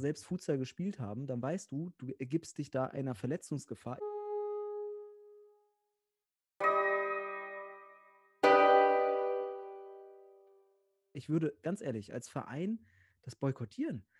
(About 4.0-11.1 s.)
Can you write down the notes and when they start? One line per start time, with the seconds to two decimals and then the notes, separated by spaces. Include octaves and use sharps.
4.01 G#4
6.60 G3 D#5
8.43 G4 B4 D5 D#5